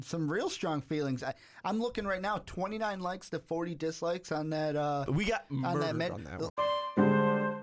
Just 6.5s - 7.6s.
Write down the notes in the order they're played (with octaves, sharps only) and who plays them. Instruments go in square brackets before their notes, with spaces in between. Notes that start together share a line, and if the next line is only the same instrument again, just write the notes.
[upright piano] D5 [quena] C6
[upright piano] D3 G3 G#3 [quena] C5